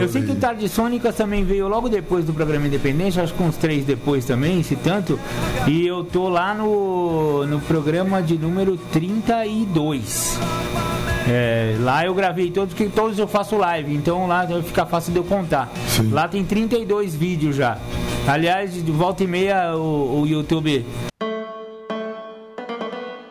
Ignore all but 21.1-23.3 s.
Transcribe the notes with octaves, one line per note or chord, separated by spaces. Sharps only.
A3
A3
B3
A#3
A3
B3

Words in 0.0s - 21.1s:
Eu sei que o. Tarde Sônicas também veio logo depois do programa Independente, acho que uns três depois também, se tanto. E eu tô lá no, no programa de número 32. É, lá eu gravei todos, porque todos eu faço live, então lá fica fácil de eu contar. Sim. Lá tem 32 vídeos já. Aliás, de volta e meia o, o YouTube